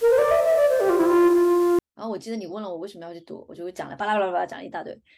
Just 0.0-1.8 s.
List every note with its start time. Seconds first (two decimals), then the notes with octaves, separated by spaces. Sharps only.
0.02 A#4
0.11 C5
0.18 D5
0.31 E5
0.44 E5
0.56 D5
0.69 C5
0.80 G4
0.89 F4
0.98 E4
1.06 F4
1.32 F4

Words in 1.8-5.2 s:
然后我记得你问了我为什么要去读，我就讲了巴拉巴拉巴拉讲了一大堆。